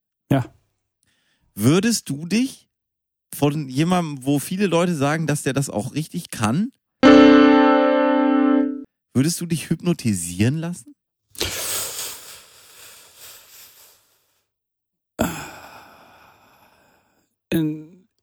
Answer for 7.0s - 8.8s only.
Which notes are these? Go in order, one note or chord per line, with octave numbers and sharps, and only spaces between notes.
C4 D4 A4